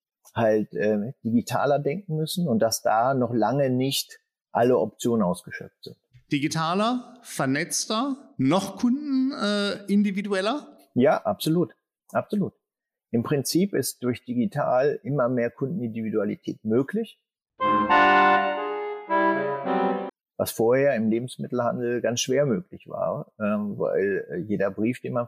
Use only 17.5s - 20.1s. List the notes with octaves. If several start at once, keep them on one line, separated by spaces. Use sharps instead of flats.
D2 G#2 C5 C6
G3 D4 F4 F#5 A5 A#5
G#4
G3 E4
C#3
F#3 G3 B3 C4